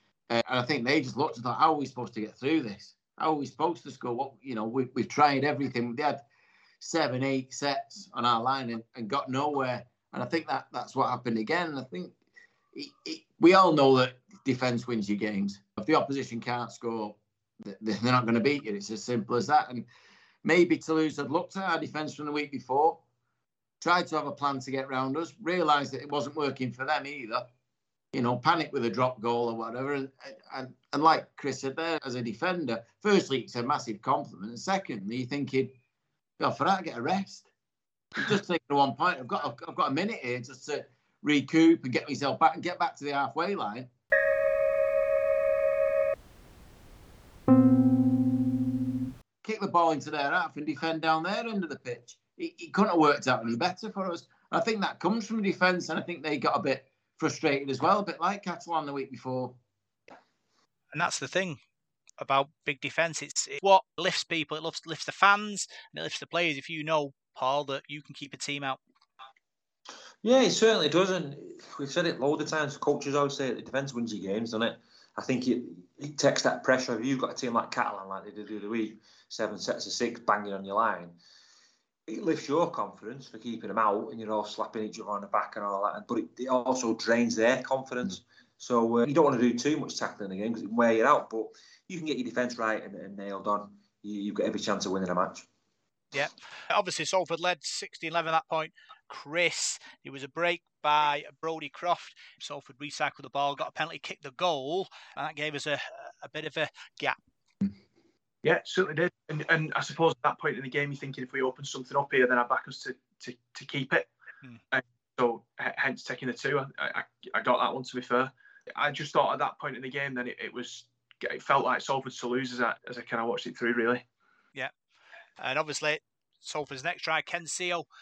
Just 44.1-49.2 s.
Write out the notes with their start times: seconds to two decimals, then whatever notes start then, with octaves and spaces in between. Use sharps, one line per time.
44.12 C#5 D#5
47.48 A#2 B3 C4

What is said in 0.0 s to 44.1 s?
Uh, and I think they just looked and thought, how are we supposed to get through this? How are we supposed to score? What, you know, we, we've tried everything. They had seven, eight sets on our line and, and got nowhere. And I think that that's what happened again. I think it, it, we all know that defence wins your games. If the opposition can't score, they're not going to beat you. It's as simple as that. And maybe Toulouse had looked at our defence from the week before, tried to have a plan to get round us, realised that it wasn't working for them either. You know, panic with a drop goal or whatever. And, and, and like Chris said there, as a defender, firstly, it's a massive compliment. And secondly, you're thinking, oh, for that, get a rest just taking one point. I've got I've, got a minute here just to recoup and get myself back and get back to the halfway line,